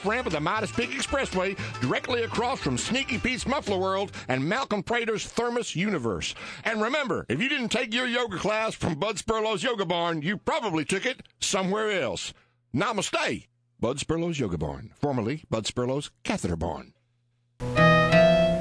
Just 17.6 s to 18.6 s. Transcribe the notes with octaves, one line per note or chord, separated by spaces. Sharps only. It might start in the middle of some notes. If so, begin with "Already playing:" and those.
Already playing: B2
E3 D#5
F3 E5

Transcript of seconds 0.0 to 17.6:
ramp of the Midas Peak Expressway, directly across from Sneaky Pete's Muffler World and Malcolm Prater's Thermos Universe. And remember, if you didn't take your yoga class from Bud Spurlow's Yoga Barn, you probably took it somewhere else. Namaste, Bud Spurlow's Yoga Barn, formerly Bud Spurlow's Catheter Barn.